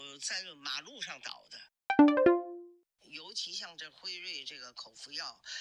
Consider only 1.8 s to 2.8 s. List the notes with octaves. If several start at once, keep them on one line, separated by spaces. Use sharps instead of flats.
G5
D4
D5
C5
F4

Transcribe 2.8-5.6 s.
尤其像这辉瑞这个口服药，